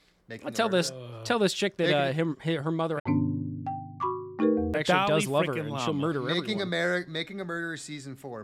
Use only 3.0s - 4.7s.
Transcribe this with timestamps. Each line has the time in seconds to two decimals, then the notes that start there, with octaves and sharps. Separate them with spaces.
3.05 G#2 C3 D#3 B3 C#4 D4
3.67 G5
4.00 F#4 B5 C#6 D6
4.39 A3 D#4 G4 A#4 B4
4.57 E2